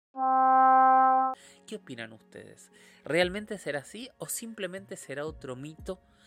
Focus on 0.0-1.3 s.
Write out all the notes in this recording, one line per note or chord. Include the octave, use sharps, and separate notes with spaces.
C4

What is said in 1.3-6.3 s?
¿Qué opinan ustedes? ¿Realmente será así o simplemente será otro mito